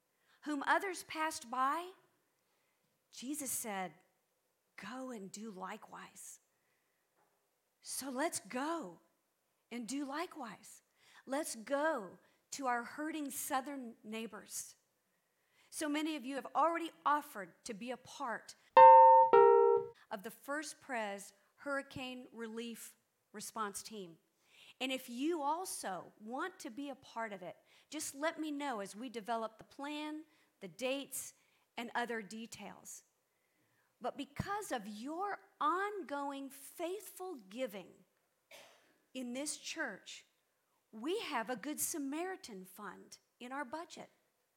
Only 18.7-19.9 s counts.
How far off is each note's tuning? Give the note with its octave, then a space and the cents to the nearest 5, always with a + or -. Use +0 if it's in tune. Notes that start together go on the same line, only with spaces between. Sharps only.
C5 +0 A#5 -45
G4 +45 A#4 +0 E6 +30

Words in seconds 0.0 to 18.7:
whom others passed by, Jesus said, Go and do likewise. So let's go and do likewise. Let's go to our hurting southern neighbors. So many of you have already offered to be a part